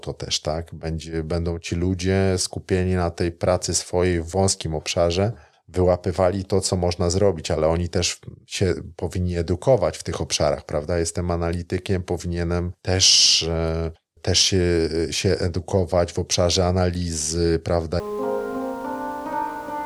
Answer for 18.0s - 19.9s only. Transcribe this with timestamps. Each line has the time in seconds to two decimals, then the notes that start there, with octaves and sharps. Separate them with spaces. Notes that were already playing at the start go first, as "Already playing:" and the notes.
Already playing: G#3
18.18 A#3 C4
18.54 C4
18.84 D4
19.26 D#4
19.32 D4
19.68 D4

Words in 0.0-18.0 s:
to też, tak? Będzie, będą ci ludzie skupieni na tej pracy swojej w wąskim obszarze, wyłapywali to, co można zrobić, ale oni też się powinni edukować w tych obszarach, prawda? Jestem analitykiem, powinienem też, e, też się, się edukować w obszarze analizy, prawda?